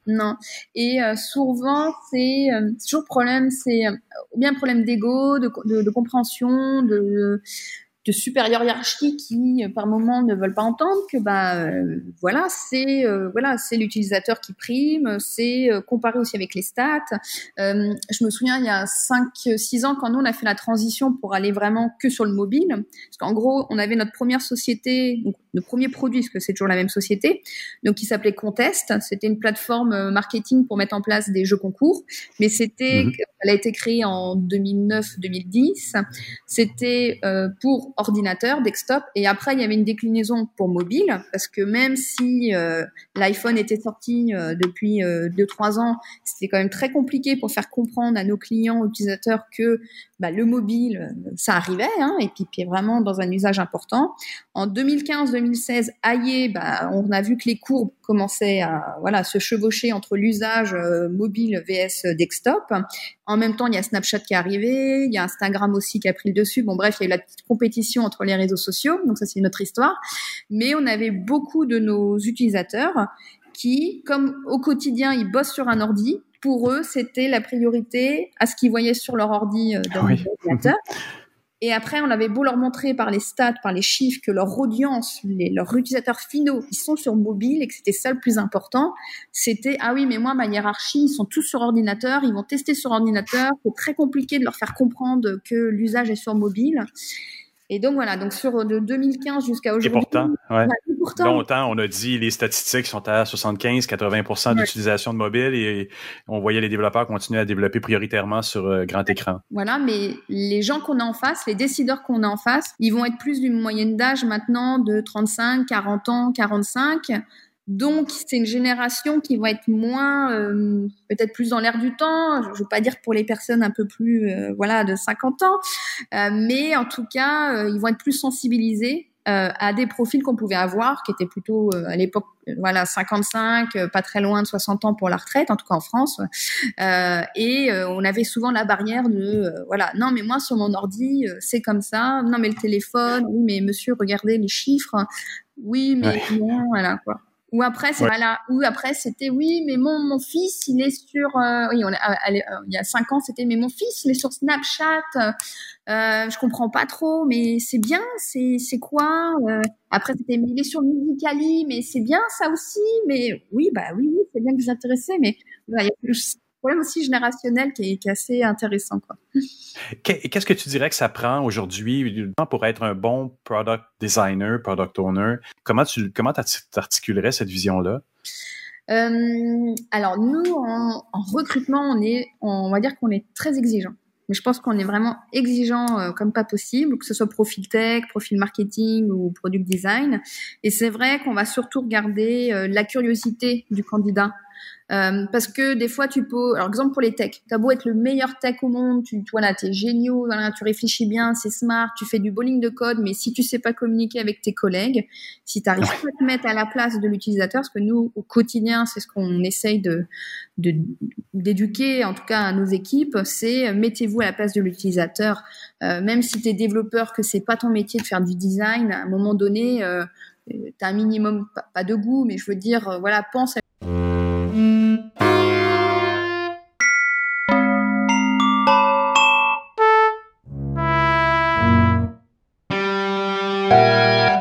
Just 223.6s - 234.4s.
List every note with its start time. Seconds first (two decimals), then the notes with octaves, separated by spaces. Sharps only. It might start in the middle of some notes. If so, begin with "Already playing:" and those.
223.84 F2
224.53 A3
225.21 G#2 F4 F#4 F5
226.80 F6 B6 C#7
227.49 G#3 C4
228.09 A#5 C7 F7
228.40 D6
228.67 C#5 A5 B5
229.15 A5 C#6 E7
229.80 A4
230.48 C#2
230.78 E4
231.55 F#1 A#2 A#3
232.71 G3
233.71 A#2 A#4 E5 F#5 G#6